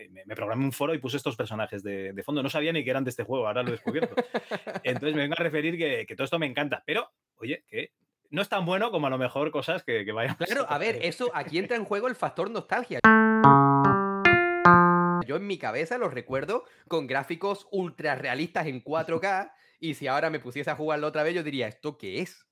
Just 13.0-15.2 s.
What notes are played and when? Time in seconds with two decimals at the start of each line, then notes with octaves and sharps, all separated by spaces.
13.04 A3
13.44 C#3
13.85 G3
14.25 F4
14.65 F3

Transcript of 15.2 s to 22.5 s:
Yo en mi cabeza los recuerdo con gráficos ultra realistas en 4K. y si ahora me pusiese a jugarlo otra vez, yo diría, ¿esto qué es?